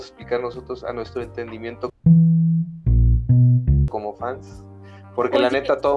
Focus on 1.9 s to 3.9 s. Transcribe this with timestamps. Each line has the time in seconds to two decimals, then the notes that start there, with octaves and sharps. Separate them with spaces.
2.06 E3
2.86 A#1
3.29 B2
3.67 C#2